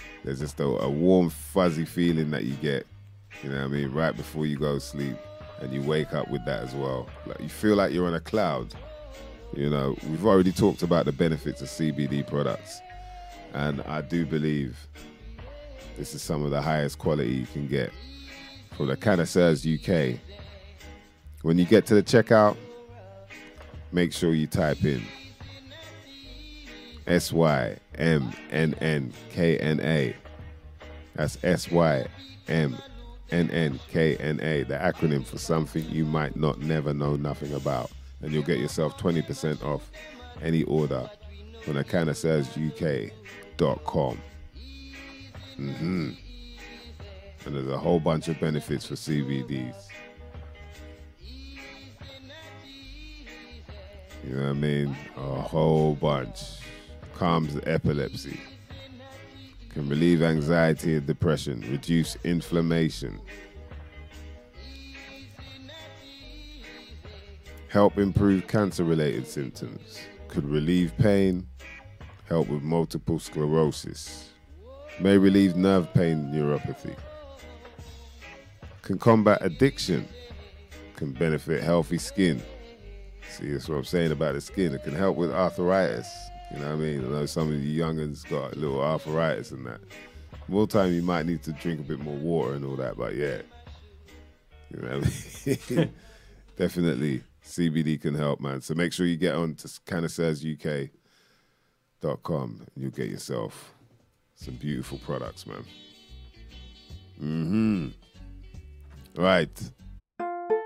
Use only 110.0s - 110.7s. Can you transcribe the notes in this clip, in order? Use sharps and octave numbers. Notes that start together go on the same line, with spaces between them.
F4
A4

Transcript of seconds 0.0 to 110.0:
There's just a, a warm, fuzzy feeling that you get, you know what I mean, right before you go to sleep. And you wake up with that as well. Like you feel like you're on a cloud. You know, we've already talked about the benefits of CBD products. And I do believe this is some of the highest quality you can get from the Cannaseurs UK. When you get to the checkout, make sure you type in S Y M N N K N A. That's S Y M N N K N A, the acronym for something you might not never know nothing about. And you'll get yourself 20% off any order from cannaseursuk.com. Mm-hmm. And there's a whole bunch of benefits for CBDs. You know what I mean? A whole bunch. Calms epilepsy. Can relieve anxiety and depression. Reduce inflammation. Help improve cancer related symptoms. Could relieve pain. Help with multiple sclerosis. May relieve nerve pain neuropathy. Can combat addiction. Can benefit healthy skin. See, that's what I'm saying about the skin. It can help with arthritis. You know what I mean? I know some of you youngins got a little arthritis and that. More time, you might need to drink a bit more water and all that. But yeah, you know, what I mean? definitely CBD can help, man. So make sure you get on to cannaseursuk.com and you'll get yourself some beautiful products, man. Mm-hmm. Right.